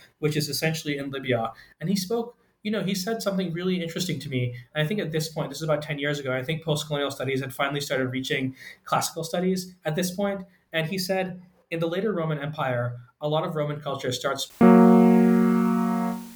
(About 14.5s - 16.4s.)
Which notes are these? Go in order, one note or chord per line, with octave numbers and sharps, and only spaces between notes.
F#3 A#3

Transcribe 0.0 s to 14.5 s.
which is essentially in Libya. And he spoke, you know, he said something really interesting to me. And I think at this point, this is about 10 years ago, I think post colonial studies had finally started reaching classical studies at this point. And he said, in the later Roman Empire, a lot of Roman culture starts to